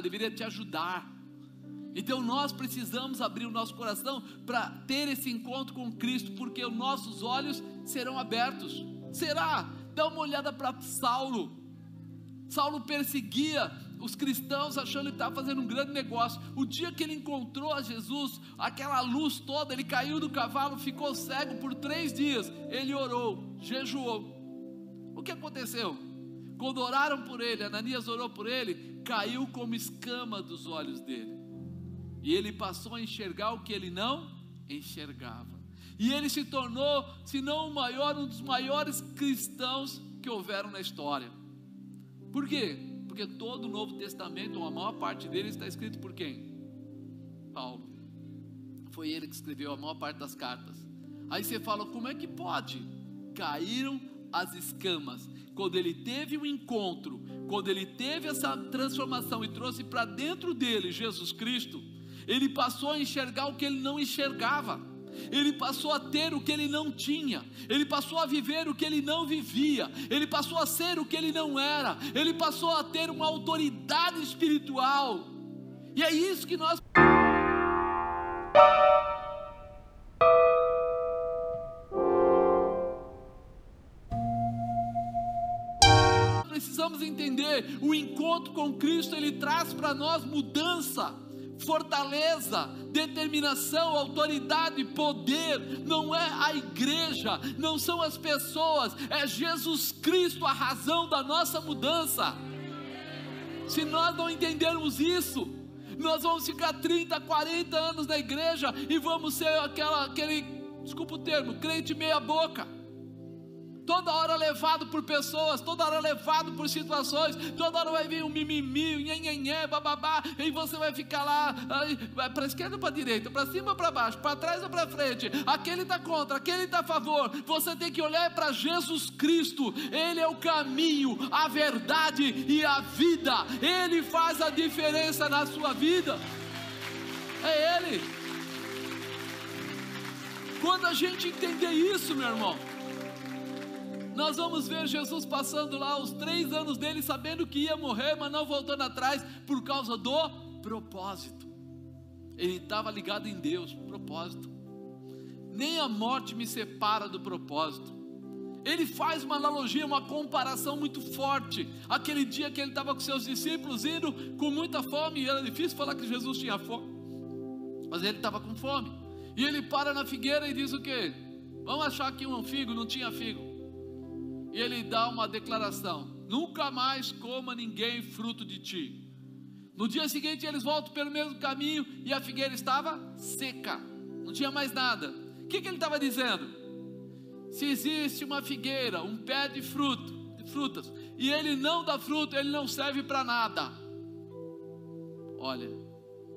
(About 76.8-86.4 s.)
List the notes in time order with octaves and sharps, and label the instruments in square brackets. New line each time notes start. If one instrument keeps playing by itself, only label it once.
[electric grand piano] D#2 F4 D#6 A6 C7
D5 D#5 F#5 A#5 D6 E6
[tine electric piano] B4 E5 D6 D#6
[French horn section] F#2 A3 F4 G4 C5
[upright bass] A#2 [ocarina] F5
[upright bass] F#2 A2 [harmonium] D#4 F#4 A#4 [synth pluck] G5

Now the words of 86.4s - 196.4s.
precisamos entender. O encontro com Cristo ele traz para nós mudança, fortaleza, determinação, autoridade, poder. Não é a igreja, não são as pessoas, é Jesus Cristo a razão da nossa mudança. Se nós não entendermos isso, nós vamos ficar 30, 40 anos na igreja e vamos ser aquela, aquele, desculpa o termo, crente meia boca toda hora levado por pessoas, toda hora levado por situações, toda hora vai vir um mimimi, nhenhenhé, bababá, e você vai ficar lá, para esquerda ou para direita, para cima ou para baixo, para trás ou para frente, aquele está contra, aquele está a favor, você tem que olhar para Jesus Cristo, Ele é o caminho, a verdade e a vida, Ele faz a diferença na sua vida, é Ele. Quando a gente entender isso, meu irmão, nós vamos ver Jesus passando lá os três anos dele, sabendo que ia morrer, mas não voltando atrás por causa do propósito. Ele estava ligado em Deus, propósito. Nem a morte me separa do propósito. Ele faz uma analogia, uma comparação muito forte. Aquele dia que ele estava com seus discípulos indo com muita fome, e era difícil falar que Jesus tinha fome, mas ele estava com fome. E ele para na figueira e diz o quê? Vamos achar que um figo, não tinha figo e ele dá uma declaração: nunca mais coma ninguém fruto de ti. No dia seguinte eles voltam pelo mesmo caminho e a figueira estava seca, não tinha mais nada. O que, que ele estava dizendo? Se existe uma figueira, um pé de fruto, de frutas, e ele não dá fruto, ele não serve para nada. Olha,